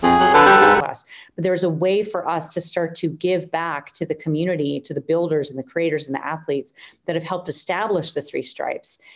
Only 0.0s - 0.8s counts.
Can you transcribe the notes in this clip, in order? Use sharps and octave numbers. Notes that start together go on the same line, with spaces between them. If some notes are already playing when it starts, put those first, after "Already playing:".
F2 G#4
F#3
D3 A4 B4
G3
G#2